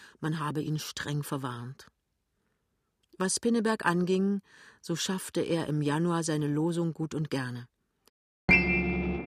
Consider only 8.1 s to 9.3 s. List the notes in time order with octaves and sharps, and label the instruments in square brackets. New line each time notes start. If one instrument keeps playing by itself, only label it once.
[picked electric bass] C#2 F3 F#3 [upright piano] C7 D7 E7